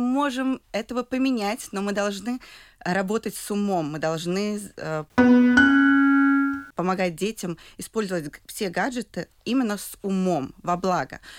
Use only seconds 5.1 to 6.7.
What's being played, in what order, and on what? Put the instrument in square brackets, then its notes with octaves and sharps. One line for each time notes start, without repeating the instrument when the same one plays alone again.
[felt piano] B3
[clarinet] C#4 [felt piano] F#6